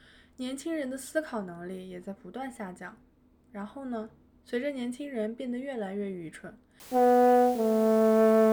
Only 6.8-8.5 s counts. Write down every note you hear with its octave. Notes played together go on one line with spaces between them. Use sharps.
B3
A3